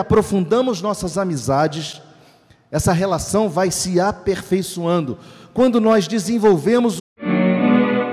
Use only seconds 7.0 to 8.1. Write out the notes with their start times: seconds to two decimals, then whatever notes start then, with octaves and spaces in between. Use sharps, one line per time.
7.21 D#3 F#3 A#3 D4
7.57 B2 G#3 B3 D4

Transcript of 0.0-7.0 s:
aprofundamos nossas amizades, essa relação vai se aperfeiçoando. Quando nós desenvolvemos